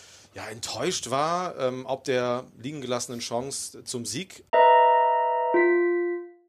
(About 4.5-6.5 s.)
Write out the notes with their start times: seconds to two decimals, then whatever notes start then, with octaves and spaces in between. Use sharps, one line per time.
4.53 B4 D#5 E5 A#5
5.54 F4 B6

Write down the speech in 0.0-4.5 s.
ja, enttäuscht war, ähm, ob der liegen gelassenen Chance zum Sieg.